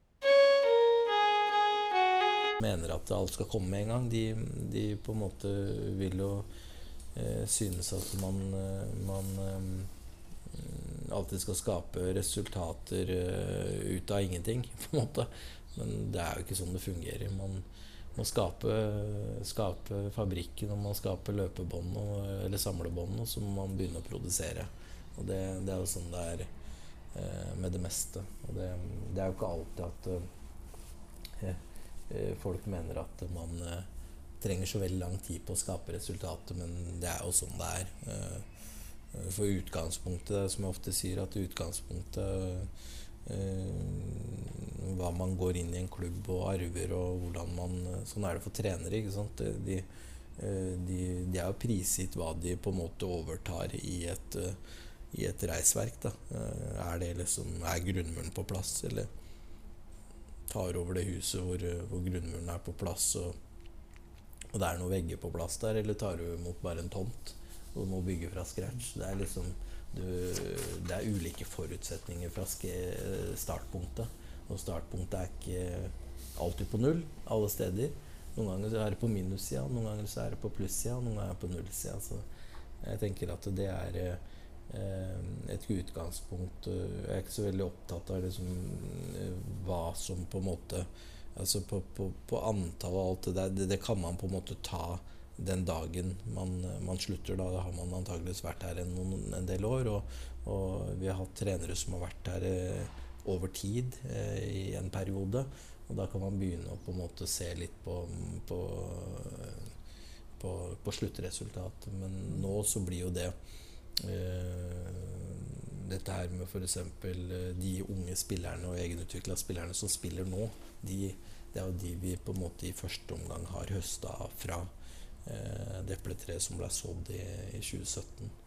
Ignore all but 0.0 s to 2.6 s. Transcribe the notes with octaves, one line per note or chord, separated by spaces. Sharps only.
C#5
A#4
G#4
G#4
F#4
G#4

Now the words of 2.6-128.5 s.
mener at alt skal komme med en gang, de, de på en måte vil jo eh, synes at man, eh, man eh, alltid skal skape resultater eh, ut av ingenting, på en måte. Men det er jo ikke sånn det fungerer. Man må skape, skape fabrikken, og man skaper løpebånd og- eller samlebånd, og så må man begynne å produsere. Og det, det er jo sånn det er eh, med det meste. Og det, det er jo ikke alltid at eh, eh, folk mener at man eh, trenger så veldig lang tid på å skape resultater, men det er jo sånn det er. Eh, for utgangspunktet, som jeg ofte sier, at utgangspunktet hva man går inn i en klubb og arver, og hvordan man Sånn er det for trenere. ikke sant? De, de, de er jo prisgitt hva de på en måte overtar i et, i et reisverk. Da. Er, det liksom, er grunnmuren på plass, eller tar over det huset hvor, hvor grunnmuren er på plass, og, og det er noen vegger på plass der, eller tar du imot bare en tomt? Og må bygge fra scratch. Det er liksom du, Det er ulike forutsetninger fra startpunktet. Og startpunktet er ikke alltid på null alle steder. Noen ganger er det på minussida, noen ganger så er det på plussida, noen ganger er det på nullsida. Så jeg tenker at det er eh, et utgangspunkt Jeg er ikke så veldig opptatt av liksom, hva som på en måte Altså på, på, på antall og alt det der, det, det kan man på en måte ta den dagen man, man, slutter. Da har man antageligvis vært her en, en del år. Og, og, vi har hatt trenere som har vært her eh, over tid eh, i en periode. Og da kan man begynne å på en måte se litt på, på, på, på sluttresultatet. Men nå så blir jo det eh, dette her med f.eks. Eh, de unge spillerne og egenutvikla spillerne som spiller nå, de, det er jo de vi på en måte i første omgang har høsta fra det epletreet som ble sådd i, i 2017.